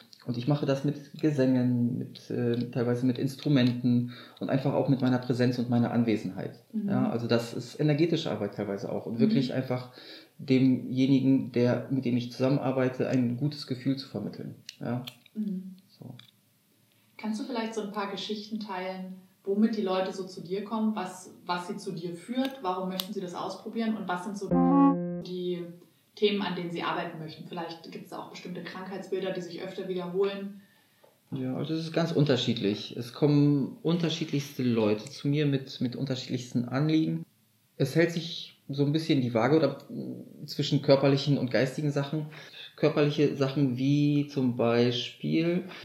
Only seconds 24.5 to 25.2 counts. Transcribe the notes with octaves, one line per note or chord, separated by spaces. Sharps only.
F3 C4
C#4